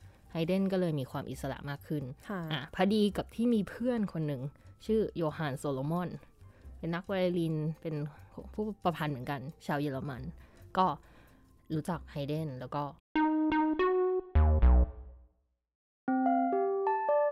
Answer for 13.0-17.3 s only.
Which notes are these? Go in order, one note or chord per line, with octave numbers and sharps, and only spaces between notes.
D#4
D#4
F#4
D#2
B1
C4
F5
G4
A5
D5